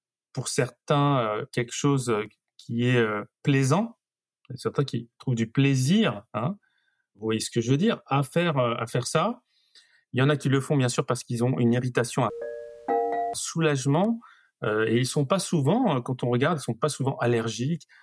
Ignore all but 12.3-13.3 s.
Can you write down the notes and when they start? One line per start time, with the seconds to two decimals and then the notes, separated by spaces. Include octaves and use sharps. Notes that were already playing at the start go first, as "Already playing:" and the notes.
Already playing: A#4
12.42 D5
12.88 D4 A#4 F5
13.12 F5